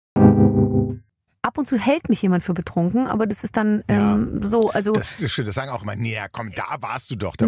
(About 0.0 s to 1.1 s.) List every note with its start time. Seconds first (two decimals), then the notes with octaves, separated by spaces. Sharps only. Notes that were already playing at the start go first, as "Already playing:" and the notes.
0.16 D#2 G#2 C3 B3 G4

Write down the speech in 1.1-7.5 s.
Ab und zu hält mich jemand für betrunken, aber das ist dann ähm, so, also das ist schön, das sagen auch immer, nee, ja, komm, da warst du doch, da